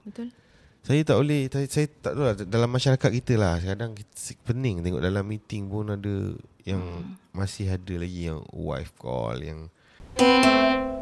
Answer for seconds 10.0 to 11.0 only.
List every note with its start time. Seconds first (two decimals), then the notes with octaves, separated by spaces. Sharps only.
10.19 B3 C4
10.43 A3